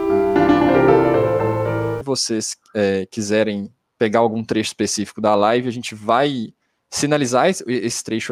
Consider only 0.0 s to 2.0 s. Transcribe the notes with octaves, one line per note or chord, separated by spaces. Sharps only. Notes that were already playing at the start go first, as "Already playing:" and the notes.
Already playing: E4 G4
G2
E3 D4 F4
D4 F4
C3 D4 F4
C5
G4 A#4
E3 F4 A4
D5
A2 A4 C5
A2 A4 C5
E3 A#4 D5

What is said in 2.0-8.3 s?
vocês é, quiserem pegar algum trecho específico da live, a gente vai sinalizar esse, trecho